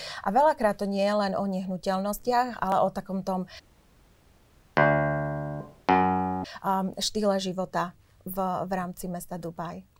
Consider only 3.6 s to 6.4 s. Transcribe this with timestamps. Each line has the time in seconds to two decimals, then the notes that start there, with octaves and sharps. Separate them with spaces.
4.77 D2
5.89 F#2